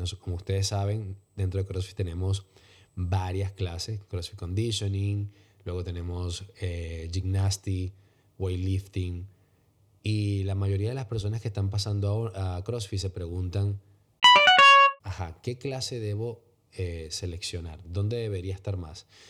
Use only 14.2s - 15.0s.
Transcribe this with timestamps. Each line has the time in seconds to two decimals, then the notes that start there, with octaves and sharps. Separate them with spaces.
14.24 B5
14.36 D5
14.47 F#5
14.59 C#5